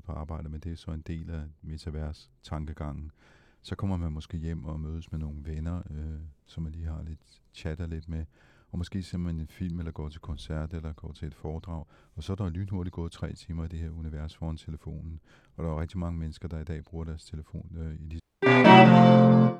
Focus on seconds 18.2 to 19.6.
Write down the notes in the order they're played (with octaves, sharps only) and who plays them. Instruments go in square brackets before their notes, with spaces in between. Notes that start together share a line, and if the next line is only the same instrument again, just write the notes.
[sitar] B2 G4
[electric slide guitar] C3 A3 [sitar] F#3 D#4 E4
[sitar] A#2 F3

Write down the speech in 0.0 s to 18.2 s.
på arbejde, men det er så en del af metavers tankegangen. Så kommer man måske hjem og mødes med nogle venner, øh, som man lige har lidt chatter lidt med, og måske ser man en film, eller går til koncert, eller går til et foredrag, og så er der lynhurtigt gået tre timer i det her univers foran telefonen. Og der er rigtig mange mennesker, der i dag bruger deres telefon øh, i lige